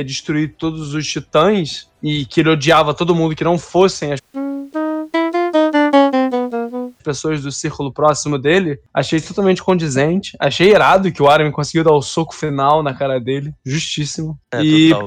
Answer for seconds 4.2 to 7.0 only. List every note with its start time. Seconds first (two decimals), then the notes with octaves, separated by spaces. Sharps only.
4.35 C#4
4.75 D#4
5.14 E4
5.34 F4
5.54 D#4
5.74 D4
5.93 C#4
6.13 C4
6.32 B3
6.52 A#3
6.72 B3